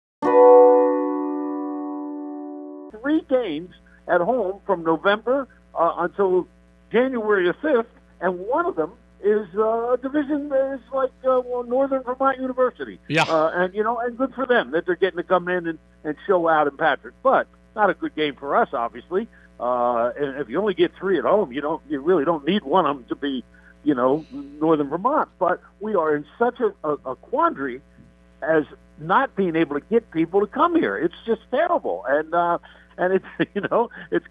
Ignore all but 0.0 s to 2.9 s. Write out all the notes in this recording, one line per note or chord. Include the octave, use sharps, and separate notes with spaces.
D4 F#4 B4